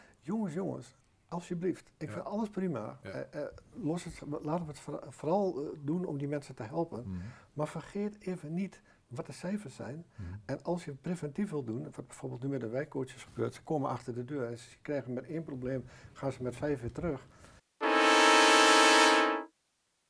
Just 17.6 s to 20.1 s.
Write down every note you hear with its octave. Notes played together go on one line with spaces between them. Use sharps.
C4 C#4 D#4 E4 A4 A#4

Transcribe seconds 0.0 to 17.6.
Jongens, jongens, alsjeblieft, ik vind alles prima. Uh, uh, los het, laten we het vooral uh, doen om die mensen te helpen. Mm. Maar vergeet even niet wat de cijfers zijn. Mhm. En als je preventief wil doen, wat bijvoorbeeld nu met de wijkcoaches gebeurt, ze komen achter de deur en ze krijgen met één probleem, gaan ze met vijf weer terug.